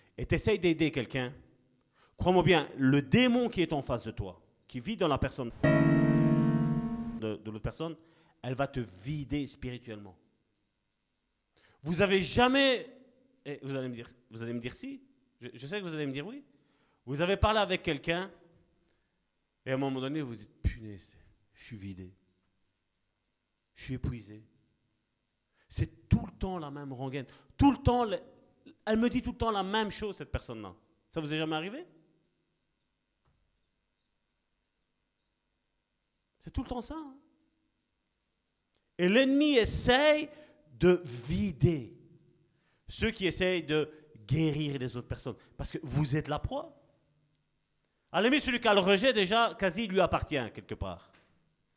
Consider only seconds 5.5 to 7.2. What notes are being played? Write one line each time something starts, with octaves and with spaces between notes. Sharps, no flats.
D3 E3 A3 A#3 C#4 E4 D#5